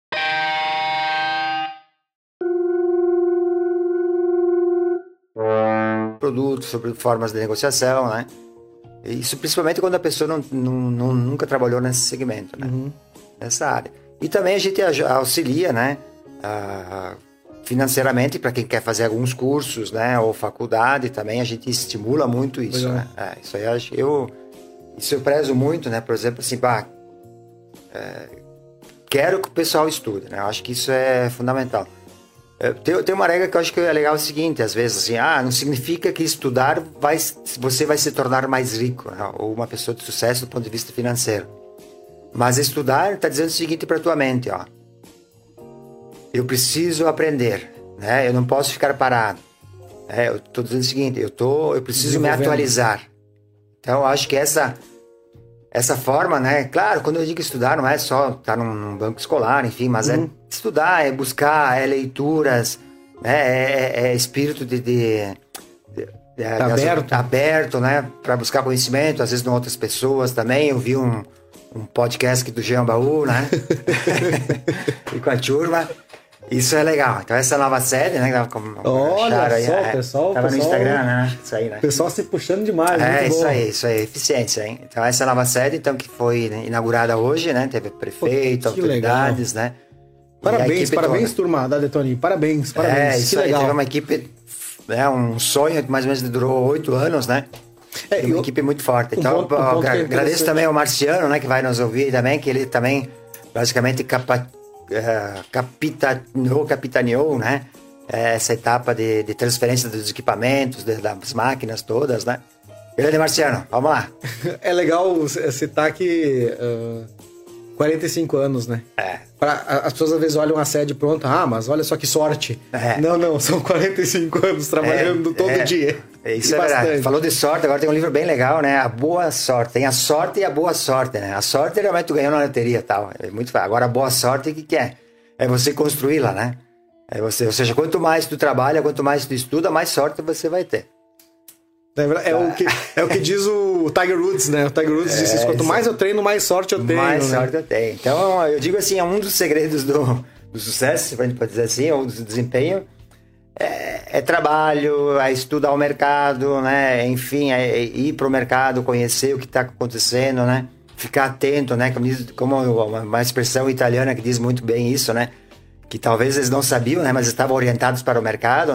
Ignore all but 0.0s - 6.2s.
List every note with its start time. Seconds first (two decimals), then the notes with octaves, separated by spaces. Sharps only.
0.13 D#5 G5
2.41 F4 F#4
5.38 A2